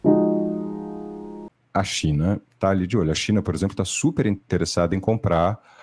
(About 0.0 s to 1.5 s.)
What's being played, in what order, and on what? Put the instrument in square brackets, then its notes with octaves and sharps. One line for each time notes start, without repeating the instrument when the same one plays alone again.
[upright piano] F3 G#3 D#4 F#4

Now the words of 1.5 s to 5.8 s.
a China está ali de olho. A China, por exemplo, está super interessada em comprar